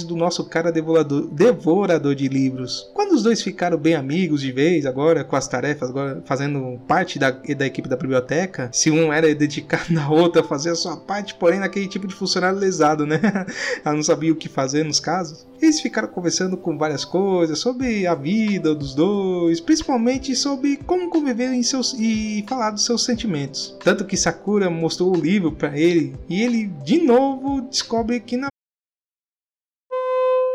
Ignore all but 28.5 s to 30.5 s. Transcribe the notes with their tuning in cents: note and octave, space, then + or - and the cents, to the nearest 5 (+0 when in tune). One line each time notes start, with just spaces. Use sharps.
C5 -35